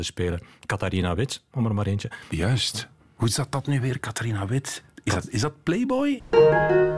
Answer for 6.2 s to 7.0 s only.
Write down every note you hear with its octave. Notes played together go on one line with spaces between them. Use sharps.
D#3 A#4
G#4
F#4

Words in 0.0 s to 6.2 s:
Spelen. Catharina Wit, om er maar eentje. Juist. Hoe zat dat nu weer, Catharina Wit? Is dat, is dat Playboy?